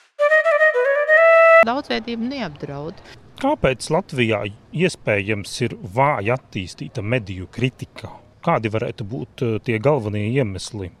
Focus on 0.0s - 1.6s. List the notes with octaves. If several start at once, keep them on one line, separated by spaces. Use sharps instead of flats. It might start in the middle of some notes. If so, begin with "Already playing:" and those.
D5
D#5
E5
D5
D#5
B4
C#5
D5
D#5
E5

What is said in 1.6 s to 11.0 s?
daudzveidību neapdraud. Kāpēc Latvijā iespējams ir vāja attīstīta mediju kritika? Kādi varētu būt eh, tie galvenie iemesli?